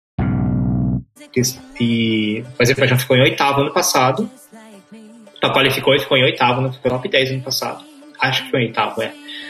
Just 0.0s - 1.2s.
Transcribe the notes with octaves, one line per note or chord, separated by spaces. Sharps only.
B1 G#2 C#3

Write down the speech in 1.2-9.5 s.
E o Azerbaijão ficou em oitavo ano passado. Só qualificou e ficou em oitavo, ficou top 10 ano passado. Acho que foi em oitavo, é.